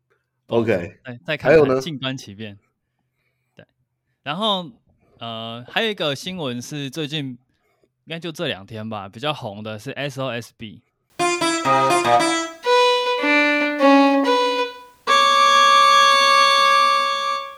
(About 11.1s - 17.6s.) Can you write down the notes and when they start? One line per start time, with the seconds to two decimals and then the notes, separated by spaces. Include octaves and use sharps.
11.19 F4
11.41 E4
11.65 C3
11.90 F4
12.04 A#2
12.20 E4
12.65 B4
13.21 D4
13.80 C#4
14.25 B4
15.08 C#5 D6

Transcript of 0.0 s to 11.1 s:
OK，再再看，静观其变。对，然后呃，还有一个新闻是最近应 该就这两天吧，比较红的是 SOSB，